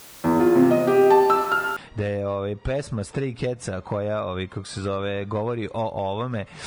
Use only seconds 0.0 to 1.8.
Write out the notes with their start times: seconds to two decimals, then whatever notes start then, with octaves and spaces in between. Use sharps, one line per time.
0.24 E2
0.40 F4
0.55 C3
0.71 D#5
0.87 G4
1.10 A5
1.30 E6
1.52 F6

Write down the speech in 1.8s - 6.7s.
da je ovaj, pesma Stray Catsa koja, ovaj, kako se zove, govori o ovome